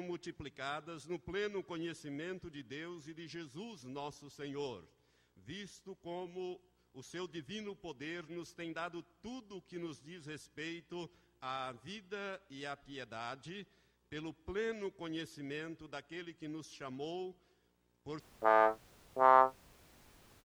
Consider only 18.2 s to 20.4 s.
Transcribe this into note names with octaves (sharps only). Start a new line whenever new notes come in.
A2
C3